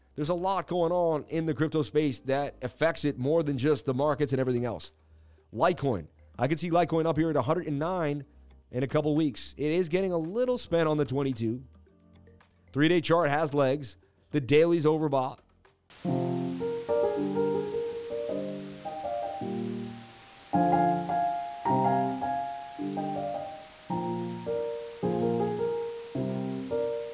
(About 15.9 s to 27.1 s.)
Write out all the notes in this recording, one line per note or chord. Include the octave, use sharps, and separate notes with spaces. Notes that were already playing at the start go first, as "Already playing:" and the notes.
C3 F3
A#4
A#4 D5
G#4
D3 G3
A#4
G#4
A#4
A#4
A#4 D5
D3 G3 C5 D#5
D#5 G5
D5 F5
D#5 G5
A#2 G3
D3 F3 F5 G#5
F5 G#5
F5 G#5
C3 G3 G5 A#5
F5 G#5
F5 G#5
D3 G3
D#5 G5
D5 F5
D#5 G5
A#2 F3 G5 A#5
A#4 D5
A#2 F3 G#4 C5
A#4
G#4
A#4
C3 G3
A#4 D5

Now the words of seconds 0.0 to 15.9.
there's a lot going on in the crypto space that affects it more than just the markets and everything else. Litecoin. I could see Litecoin up here at 109 in a couple weeks. It is getting a little spent on the 22. Three day chart has legs. The daily's overbought.